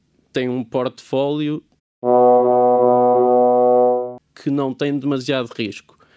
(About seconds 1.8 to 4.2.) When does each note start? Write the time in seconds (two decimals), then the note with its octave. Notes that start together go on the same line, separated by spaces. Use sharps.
2.04 B2
2.40 B2
2.78 B2
3.15 B2